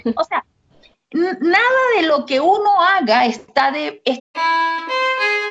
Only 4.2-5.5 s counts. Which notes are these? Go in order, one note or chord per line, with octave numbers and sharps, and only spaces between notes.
E4
C5
G#4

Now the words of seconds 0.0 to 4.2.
O sea, nada de lo que uno haga está de,